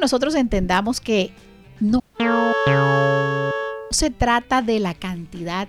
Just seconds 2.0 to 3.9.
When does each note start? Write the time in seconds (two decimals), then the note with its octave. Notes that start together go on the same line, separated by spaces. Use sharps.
2.20 A#3 A4 C#5
2.67 C#3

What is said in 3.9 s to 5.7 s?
se trata de la cantidad,